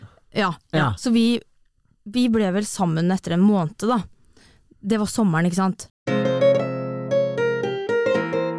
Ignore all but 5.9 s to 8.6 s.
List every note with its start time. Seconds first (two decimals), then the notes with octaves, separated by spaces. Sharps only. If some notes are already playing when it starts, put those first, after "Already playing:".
6.07 C3 F3 G#3 C5
6.25 C5
6.41 C#5
6.55 C#5
6.59 E5
7.11 C#5
7.38 A#4
7.63 G4
7.89 A#4
8.06 C5
8.14 E3 A#3 A#4
8.33 C5